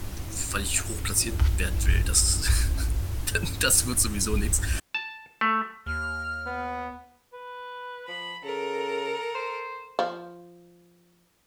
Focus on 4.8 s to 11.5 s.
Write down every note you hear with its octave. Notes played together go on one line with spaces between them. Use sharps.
A5
A3
D#2 F6
B3
B4
F3 B5
C#3 A4 A#4
C5
F3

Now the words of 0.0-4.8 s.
weil ich hoch platziert werden will. Das das wird sowieso nichts.